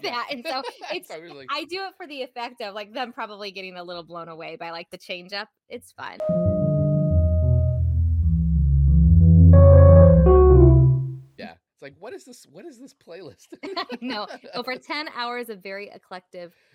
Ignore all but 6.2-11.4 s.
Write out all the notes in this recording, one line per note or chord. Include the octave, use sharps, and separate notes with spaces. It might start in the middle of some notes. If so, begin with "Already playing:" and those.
Already playing: D#5
F3
G2
D3
G2
F3
E2
E2
B2
B2
E2
E2
C#2
E3
C#2
C#3
C#2
E3
F2
E3
F2
C#3 C#5
F2 C5
C#5
E3
C#5
C#2 C5
F3
F#4
C#2
C3 F4
E4